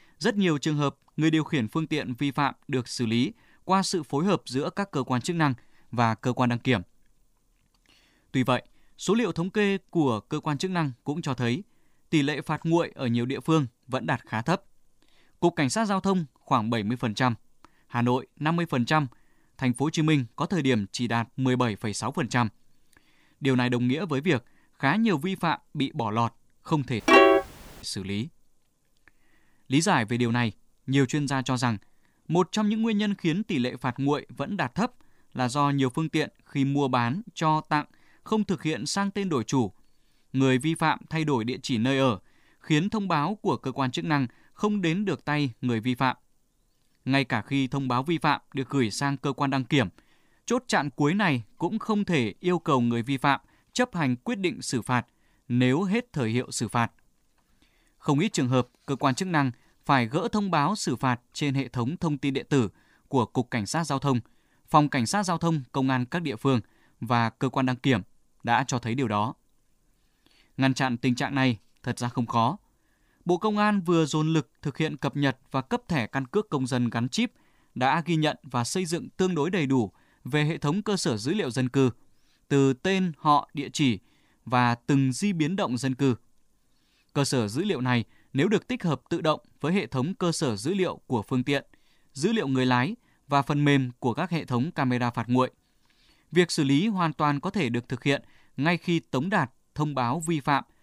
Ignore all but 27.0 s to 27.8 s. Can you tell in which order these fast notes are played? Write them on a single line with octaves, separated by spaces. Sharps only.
E4 F#4 G4 C#5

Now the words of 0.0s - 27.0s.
rất nhiều trường hợp người điều khiển phương tiện vi phạm được xử lý qua sự phối hợp giữa các cơ quan chức năng và cơ quan đăng kiểm. Tuy vậy, số liệu thống kê của cơ quan chức năng cũng cho thấy tỷ lệ phạt nguội ở nhiều địa phương vẫn đạt khá thấp. Cục Cảnh sát Giao thông khoảng 70%, Hà Nội 50%, Thành phố Hồ Chí Minh có thời điểm chỉ đạt 17,6%. Điều này đồng nghĩa với việc khá nhiều vi phạm bị bỏ lọt, không thể